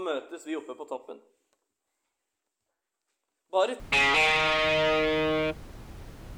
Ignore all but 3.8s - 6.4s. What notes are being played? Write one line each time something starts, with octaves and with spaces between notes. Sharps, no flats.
C#3
D#3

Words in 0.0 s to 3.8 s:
møtes vi oppe på toppen. Bare